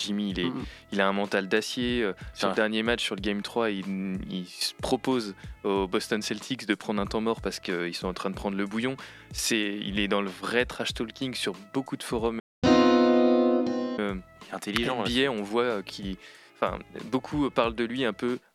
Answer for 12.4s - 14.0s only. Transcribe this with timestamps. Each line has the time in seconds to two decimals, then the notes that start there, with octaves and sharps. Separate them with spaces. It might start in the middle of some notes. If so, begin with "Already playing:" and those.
12.64 B3 C4 D#4 F4
13.67 C4